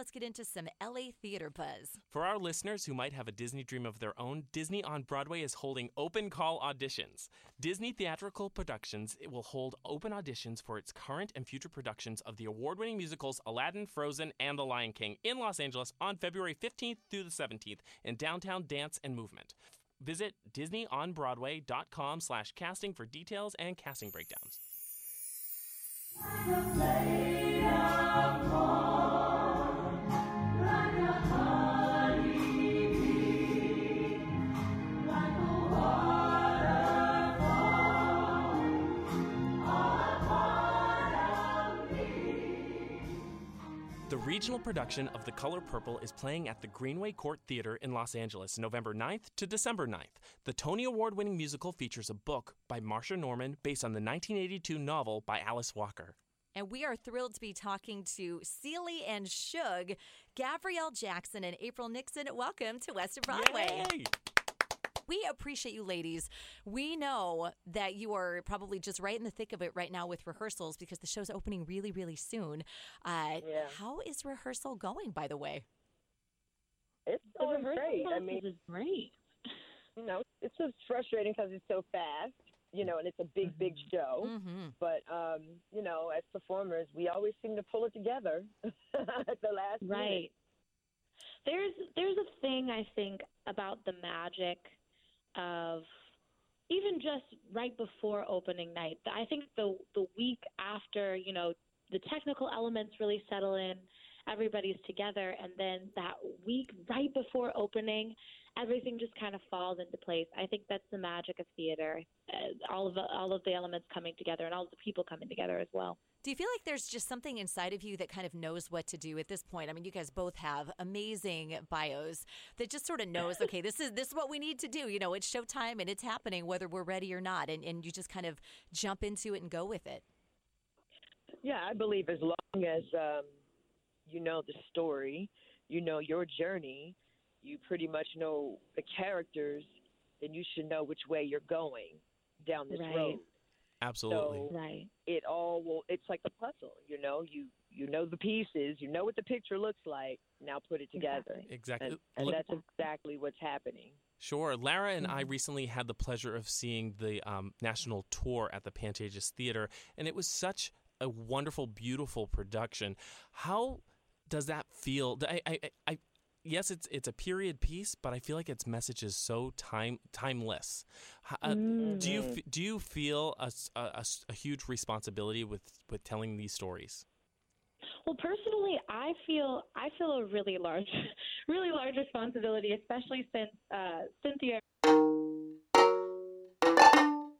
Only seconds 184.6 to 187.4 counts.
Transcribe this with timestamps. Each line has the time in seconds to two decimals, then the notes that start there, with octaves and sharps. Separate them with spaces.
184.84 D#3
185.75 F#3 A#4
186.62 E3
186.77 D5 G#5 A5
186.93 D4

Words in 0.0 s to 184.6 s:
let's get into some LA theater buzz. For our listeners who might have a Disney dream of their own, Disney on Broadway is holding open call auditions. Disney Theatrical Productions will hold open auditions for its current and future productions of the award winning musicals Aladdin, Frozen, and The Lion King in Los Angeles on February 15th through the 17th in downtown Dance and Movement. Visit DisneyOnBroadway.com slash casting for details and casting breakdowns. Regional production of The Color Purple is playing at the Greenway Court Theater in Los Angeles November 9th to December 9th. The Tony Award winning musical features a book by Marsha Norman based on the 1982 novel by Alice Walker. And we are thrilled to be talking to Celie and Shug, Gabrielle Jackson, and April Nixon. Welcome to West of Broadway. Yay! We appreciate you, ladies. We know that you are probably just right in the thick of it right now with rehearsals because the show's opening really, really soon. Uh, Yeah. How is rehearsal going, by the way? It's The going rehearsal great. I mean, is great. you know, it's just frustrating because it's so fast, you know, and it's a big, big show. Mm-hmm. But um, you know, as performers, we always seem to pull it together at the last minute. Right. There's there's a thing I think about the magic of even just right before opening night. I think the the week after, you know, the technical elements really settle in, everybody's together and then that week right before opening, everything just kind of falls into place. I think that's the magic of theater. Uh, all of the, all of the elements coming together and all of the people coming together as well. Do you feel like there's just something inside of you that kind of knows what to do at this point? I mean, you guys both have amazing bios that just sort of knows, okay, this is this is what we need to do. You know, it's showtime and it's happening whether we're ready or not. And and you just kind of jump into it and go with it. Yeah, I believe as long as um, you know the story, you know your journey, you pretty much know the characters, then you should know which way you're going down this Right. road. Absolutely. So Right. it all will. It's like a puzzle, you know. You you know the pieces, you know what the picture looks like. Now put it together, Exactly. and, and Look- that's exactly what's happening. Sure. Lara and Mm-hmm. I recently had the pleasure of seeing the um, national tour at the Pantages Theater, and it was such a wonderful, beautiful production. How does that feel? I, I, I, I yes, it's it's a period piece, but I feel like its message is so time timeless. Uh, Do you do you feel a a huge responsibility with with telling these stories? Well, personally, I feel I feel a really large, really large responsibility, especially since uh, Cynthia